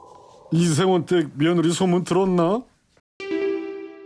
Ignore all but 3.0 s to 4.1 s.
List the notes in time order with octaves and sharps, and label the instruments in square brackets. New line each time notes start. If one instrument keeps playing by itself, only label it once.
[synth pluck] G4
E4
G4